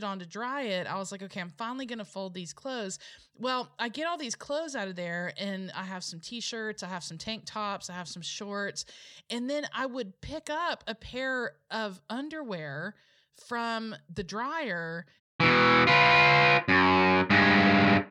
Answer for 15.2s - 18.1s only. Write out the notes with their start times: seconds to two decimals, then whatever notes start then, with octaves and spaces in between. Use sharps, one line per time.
15.40 B2 E3
15.87 F4 B4
16.68 F#2
17.30 G2 G#3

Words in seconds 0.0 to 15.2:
it on to dry it I was like okay I'm finally going to fold these clothes. Well I get all these clothes out of there and I have some t-shirts I have some tank tops I have some shorts and then I would pick up a pair of underwear from the dryer